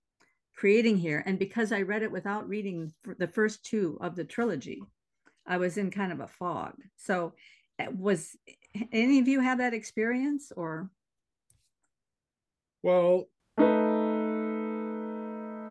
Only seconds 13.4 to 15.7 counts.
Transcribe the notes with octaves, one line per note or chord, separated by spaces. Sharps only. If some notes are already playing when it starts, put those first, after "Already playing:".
A3 D#4 B4